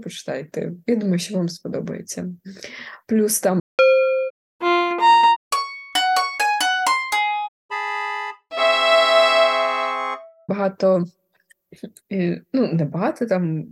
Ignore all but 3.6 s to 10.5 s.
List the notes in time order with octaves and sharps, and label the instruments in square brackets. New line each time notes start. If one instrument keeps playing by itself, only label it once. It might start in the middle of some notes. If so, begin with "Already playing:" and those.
[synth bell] C5
[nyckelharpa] F4
A#5
[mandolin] C#6
F#5
C#6
G#5
F#5
C6
G#4
[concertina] G#4 A5 B5
[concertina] C4 G#4 C#6 [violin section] E5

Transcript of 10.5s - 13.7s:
багато, ну, небагато там